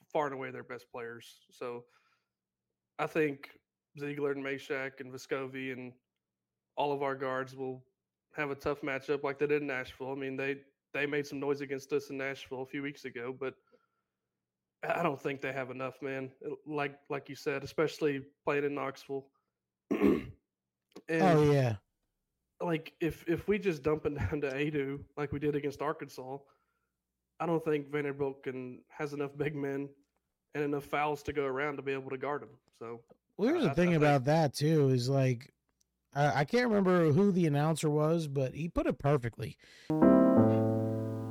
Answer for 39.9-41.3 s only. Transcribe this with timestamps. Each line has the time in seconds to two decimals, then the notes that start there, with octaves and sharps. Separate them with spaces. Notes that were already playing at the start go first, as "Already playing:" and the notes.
Already playing: D#3
40.02 G3 C4 E4
40.37 A2